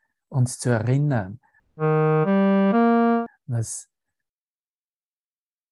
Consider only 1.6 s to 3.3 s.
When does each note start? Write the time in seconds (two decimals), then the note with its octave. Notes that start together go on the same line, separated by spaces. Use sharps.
1.80 D#3
2.26 G3
2.73 A#3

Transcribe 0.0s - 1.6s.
uns zu erinnern,